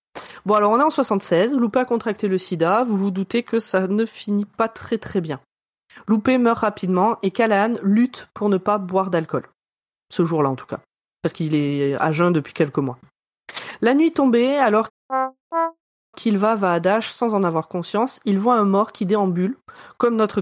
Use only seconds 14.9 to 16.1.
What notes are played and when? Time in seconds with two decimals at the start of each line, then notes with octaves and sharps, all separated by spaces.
15.12 C4
15.53 E4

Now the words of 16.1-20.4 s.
qu'il va va à Dash sans en avoir conscience, il voit un mort qui déambule, comme notre